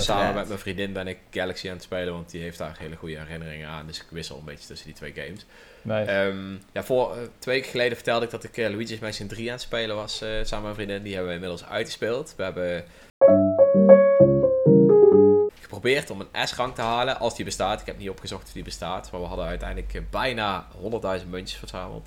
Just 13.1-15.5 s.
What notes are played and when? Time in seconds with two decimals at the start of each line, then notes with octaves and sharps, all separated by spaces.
13.21 C#5
13.28 G2 E5
13.58 C#5
13.74 G3 A#3
13.89 C#5
14.20 C#2 C#5
14.43 C5
14.66 C#3 E3 G3 A#4
14.89 G#4
15.02 G4
15.12 G2 G#4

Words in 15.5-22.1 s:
geprobeerd om een S-rank te halen, als die bestaat. Ik heb niet opgezocht of die bestaat, maar we hadden uiteindelijk eh, bijna 100.000 muntjes verzameld.